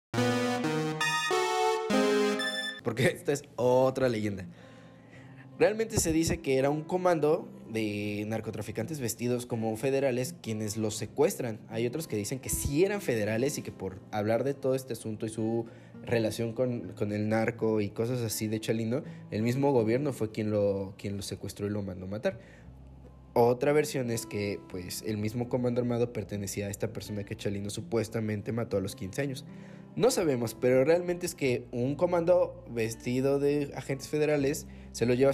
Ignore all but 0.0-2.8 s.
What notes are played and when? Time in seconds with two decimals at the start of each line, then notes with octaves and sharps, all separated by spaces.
0.14 A#2 B3
0.64 D#3
1.01 A#5 D#6 A6
1.31 F#4 A4
1.90 G#3 C4
2.39 A6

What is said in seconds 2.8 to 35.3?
Porque esta es otra leyenda. Realmente se dice que era un comando de narcotraficantes vestidos como federales quienes los secuestran. Hay otros que dicen que sí eran federales y que por hablar de todo este asunto y su relación con, el narco y cosas así de Chalino, el mismo gobierno fue quien lo, quien lo secuestró y lo mandó matar. Otra versión es que pues el mismo comando armado pertenecía a esta persona que Chalino supuestamente mató a los 15 años. No sabemos, pero realmente es que un comando vestido de agentes federales se lo lleva